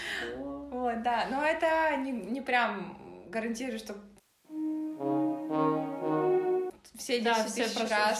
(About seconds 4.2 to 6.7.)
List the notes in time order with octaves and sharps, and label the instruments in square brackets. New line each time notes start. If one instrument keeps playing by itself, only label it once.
[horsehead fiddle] D#4
[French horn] C#3 [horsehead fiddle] D#4
[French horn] D#3 [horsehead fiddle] C#4
[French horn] D#3 [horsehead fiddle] F#4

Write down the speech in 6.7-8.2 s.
все 10 Да, все прослушали, раз...